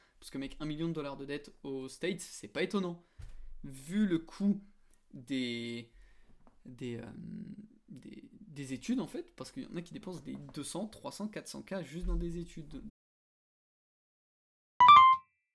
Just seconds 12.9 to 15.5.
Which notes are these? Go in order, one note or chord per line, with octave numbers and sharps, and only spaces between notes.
B5
D6
C6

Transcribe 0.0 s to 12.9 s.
Parce que mec, un million de dollars de dette aux States, c'est pas étonnant. Vu le coût des, des, des, des, études en fait, parce qu'il y en a qui dépensent des 200, 300, 400 k juste dans des études.